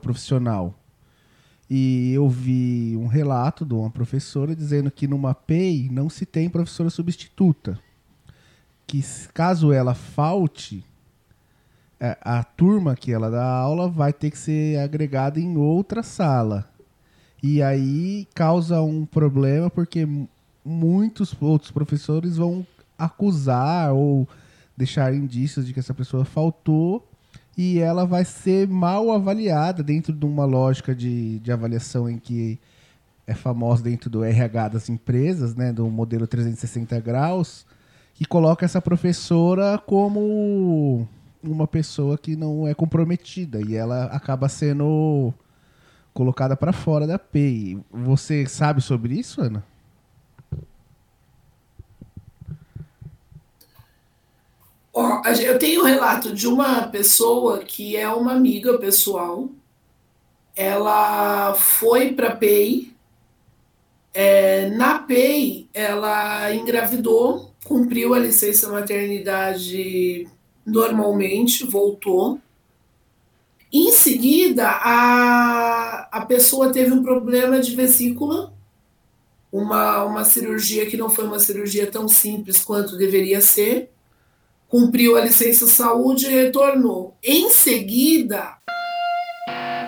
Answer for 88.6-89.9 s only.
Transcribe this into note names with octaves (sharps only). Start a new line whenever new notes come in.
F5
B3 F4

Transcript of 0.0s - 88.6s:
profissional. E eu vi um relato de uma professora dizendo que numa PEI não se tem professora substituta. Que caso ela falte, a turma que ela dá aula vai ter que ser agregada em outra sala. E aí causa um problema porque muitos outros professores vão acusar ou deixar indícios de que essa pessoa faltou e ela vai ser mal avaliada dentro de uma lógica de, de avaliação em que é famosa dentro do RH das empresas, né, do modelo 360 graus, que coloca essa professora como uma pessoa que não é comprometida e ela acaba sendo colocada para fora da PEI. Você sabe sobre isso, Ana? A gen- eu tenho um relato de uma pessoa que é uma amiga pessoal. Ela foi para PEI. É, na PEI, ela engravidou, cumpriu a licença maternidade normalmente, voltou. Em seguida, a, a pessoa teve um problema de vesícula, uma, uma cirurgia que não foi uma cirurgia tão simples quanto deveria ser cumpriu a licença saúde e retornou. Em seguida,